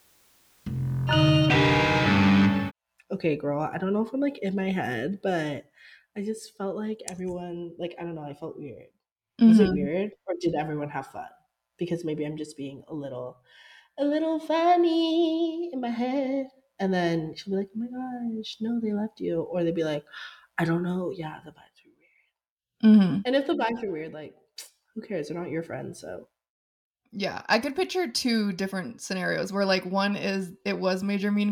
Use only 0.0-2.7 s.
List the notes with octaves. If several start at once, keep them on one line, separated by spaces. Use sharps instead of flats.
F1
F#2 D3 D#4 D#5 F6
D2 D4 D#4 G4 A#4 B4 G#5
G2 A3 C#4 A4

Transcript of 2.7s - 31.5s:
okay, girl, I don't know if I'm like in my head, but I just felt like everyone, like, I don't know, I felt weird. Was it Mhm. weird or did everyone have fun? Because maybe I'm just being a little, a little funny in my head. And then she'll be like, oh my gosh, no, they left you. Or they'd be like, I don't know. Yeah, the vibes were weird. Mhm. And if the vibes are weird, like, who cares? They're not your friends. So, Yeah, I could picture two different scenarios where like one is it was major mean